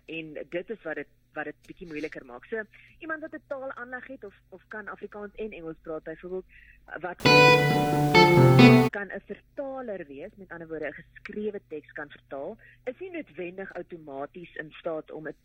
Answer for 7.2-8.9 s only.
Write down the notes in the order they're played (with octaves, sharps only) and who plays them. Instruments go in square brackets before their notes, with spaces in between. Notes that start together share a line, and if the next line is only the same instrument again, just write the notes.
[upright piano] D3 [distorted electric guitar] B4
[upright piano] D3
D3
D3
[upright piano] F3 [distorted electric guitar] A4
[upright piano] C3
[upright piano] A3 [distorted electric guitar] B3